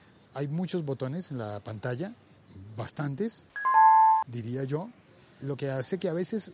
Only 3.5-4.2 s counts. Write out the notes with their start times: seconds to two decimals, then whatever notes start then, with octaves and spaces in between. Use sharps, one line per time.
3.56 G#6
3.65 C6
3.74 A5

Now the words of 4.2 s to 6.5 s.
diría yo, lo que hace que a veces